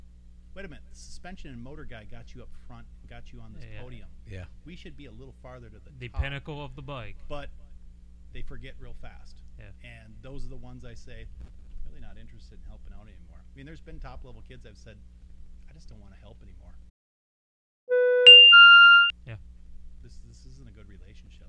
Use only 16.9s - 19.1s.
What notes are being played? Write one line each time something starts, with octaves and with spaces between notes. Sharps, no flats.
B4
F7
F6